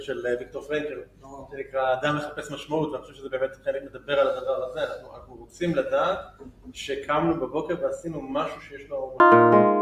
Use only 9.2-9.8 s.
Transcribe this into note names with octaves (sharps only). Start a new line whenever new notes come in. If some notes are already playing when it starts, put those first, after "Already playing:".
Already playing: D#4 F4
A#2
G#3